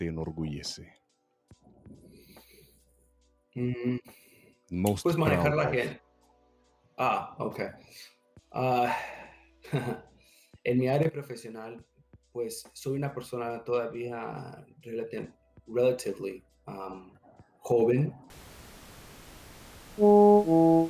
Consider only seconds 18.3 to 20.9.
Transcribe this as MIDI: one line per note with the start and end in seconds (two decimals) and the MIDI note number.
20.00 20.37 56
20.47 20.82 52